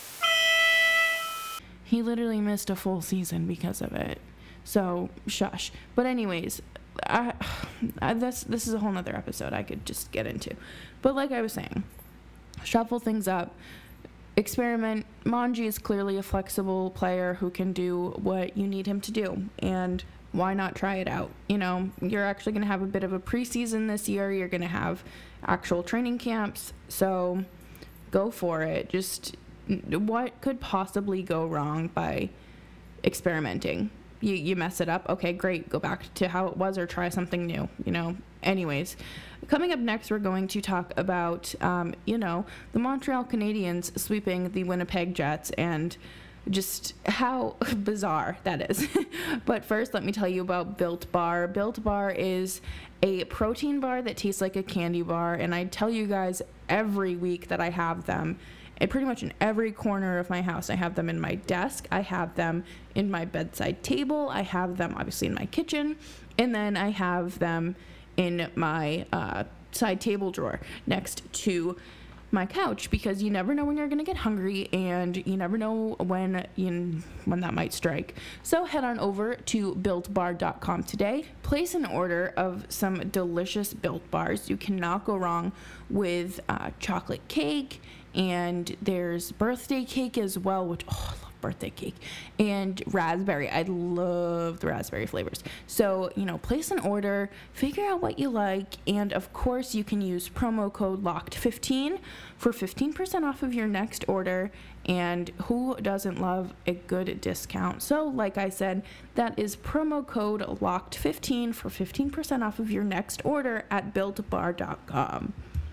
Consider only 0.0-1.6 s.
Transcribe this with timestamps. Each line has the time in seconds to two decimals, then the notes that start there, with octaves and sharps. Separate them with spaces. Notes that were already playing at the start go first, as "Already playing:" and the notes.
0.23 E5 E6 D#7 G7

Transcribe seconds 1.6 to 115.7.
he literally missed a full season because of it. So, shush. But, anyways, I, I, this, this is a whole nother episode I could just get into. But, like I was saying, shuffle things up experiment. Manji is clearly a flexible player who can do what you need him to do. And why not try it out? You know, you're actually going to have a bit of a preseason this year. You're going to have actual training camps. So go for it. Just what could possibly go wrong by experimenting? You, you mess it up. Okay, great. Go back to how it was or try something new. You know, anyways. Coming up next, we're going to talk about, um, you know, the Montreal Canadiens sweeping the Winnipeg Jets and just how bizarre that is. but first, let me tell you about Built Bar. Built Bar is a protein bar that tastes like a candy bar, and I tell you guys every week that I have them. And pretty much in every corner of my house, I have them in my desk, I have them in my bedside table, I have them obviously in my kitchen, and then I have them in my uh, side table drawer next to my couch because you never know when you're going to get hungry and you never know when you, when that might strike. So head on over to builtbar.com today. Place an order of some delicious built bars. You cannot go wrong with uh, chocolate cake and there's birthday cake as well, which oh, birthday cake and raspberry. I love the raspberry flavors. So, you know, place an order, figure out what you like, and of course, you can use promo code LOCKED15 for 15% off of your next order. And who doesn't love a good discount? So, like I said, that is promo code LOCKED15 for 15% off of your next order at builtbar.com.